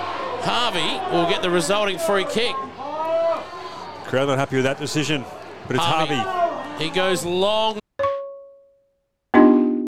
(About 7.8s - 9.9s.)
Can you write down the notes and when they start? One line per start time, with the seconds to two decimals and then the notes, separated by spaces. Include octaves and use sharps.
7.99 C#5 C#6
9.34 B3 D4 D#4 F4 G4 D#5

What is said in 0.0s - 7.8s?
Harvey will get the resulting free kick. Crowd not happy with that decision, but it's Harvey. He goes long